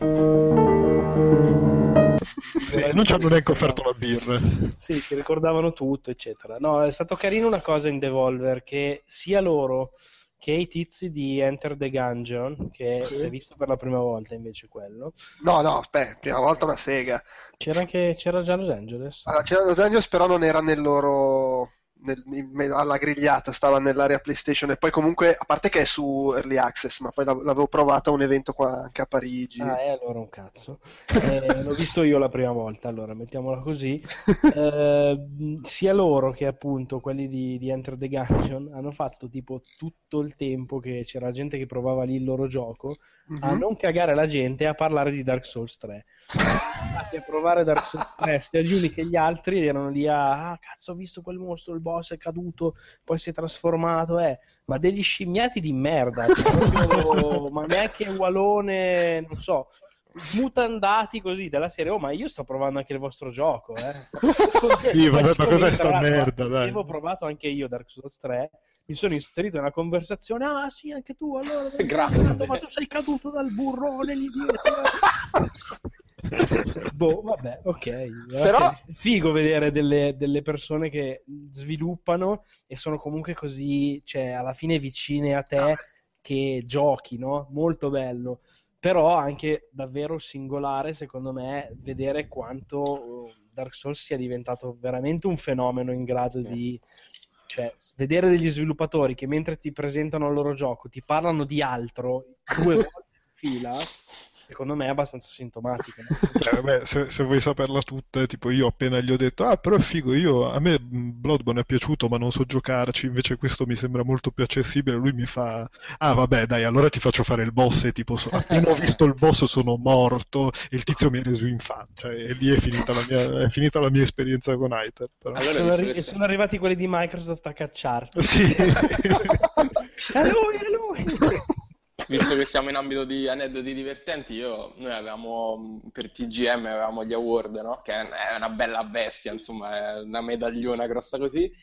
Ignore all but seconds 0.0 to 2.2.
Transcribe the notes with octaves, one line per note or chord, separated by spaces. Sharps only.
D#3 D#4
D#3
D#3
D#2
A4
D#2 G4
D#3
D#3
D#3
D3
F1
F1
F1
D3 D#5